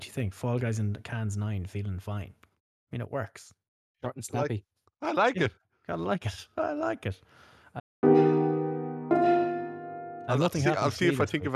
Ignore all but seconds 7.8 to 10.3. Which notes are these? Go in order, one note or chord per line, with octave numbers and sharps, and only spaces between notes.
D#3 B3 D#4 G4
F4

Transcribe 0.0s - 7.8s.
do you think? Fall Guys in Cans 9, feeling fine. I mean it works. Short and snappy. I like it. Gotta like it. I like it. Uh,